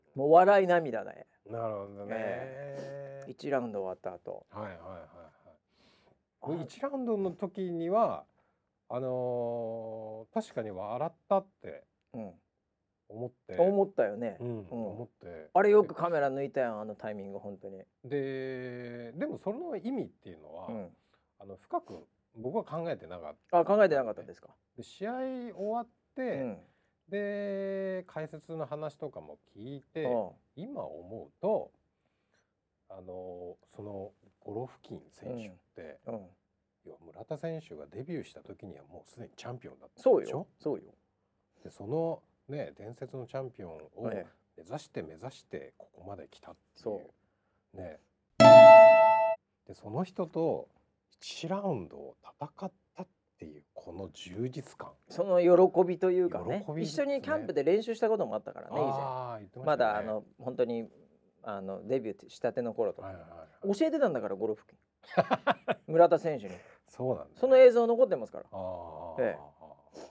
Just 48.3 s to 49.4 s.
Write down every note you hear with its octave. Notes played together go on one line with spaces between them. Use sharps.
E5 A5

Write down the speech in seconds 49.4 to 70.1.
でその人と 1ラウンドを戦っ っていうこの充実感。その喜びというかね、ね、一緒にキャンプで練習したこともあったからね以前。ま、ね、まだあの本当にあのデビューしたての頃とか、はいはいはい、教えてたんだからゴルフ村田選手に。そうなん、ね、その映像残ってますから。え